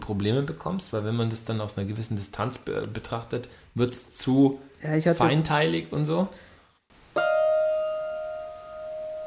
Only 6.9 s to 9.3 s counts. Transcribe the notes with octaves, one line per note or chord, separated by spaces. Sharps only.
D#5 F5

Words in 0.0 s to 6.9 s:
Probleme bekommst? Weil wenn man das dann aus einer gewissen Distanz be betrachtet, wird es zu Ja, ich hatte- feinteilig und so?